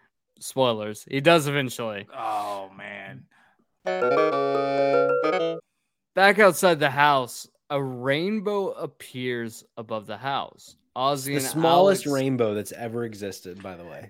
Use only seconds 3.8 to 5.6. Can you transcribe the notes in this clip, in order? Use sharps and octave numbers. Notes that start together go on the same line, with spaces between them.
F#3 D#5
B2 B4
C#3
D#3 G#4
C#3 G#4
A4
C#5
B4
B4
D#3 A4
F#3
E3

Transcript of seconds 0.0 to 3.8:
Spoilers. He does eventually. Oh man.